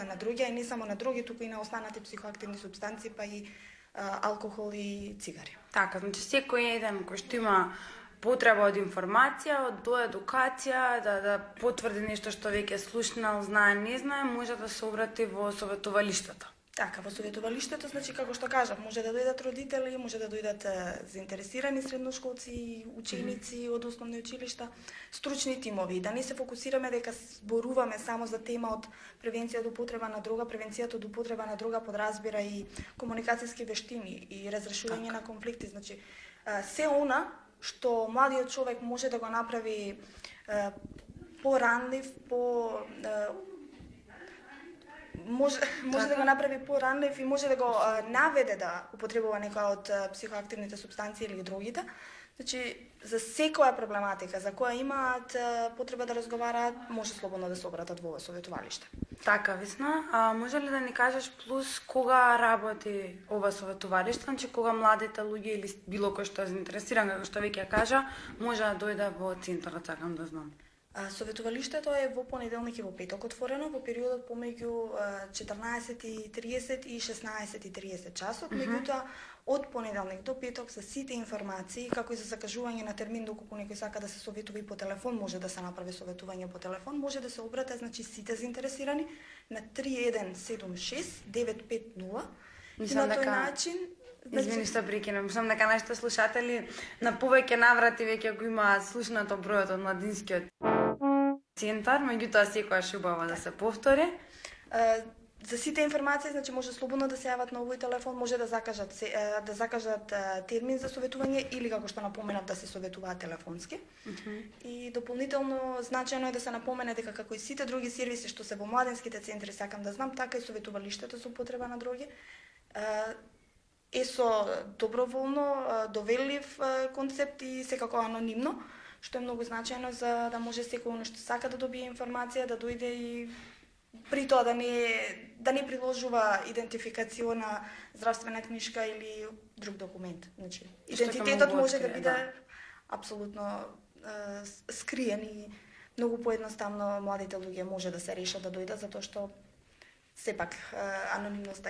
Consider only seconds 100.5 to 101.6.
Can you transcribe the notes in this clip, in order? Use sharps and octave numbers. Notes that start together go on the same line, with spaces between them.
D2 C3 F3 A3 D#4
C#4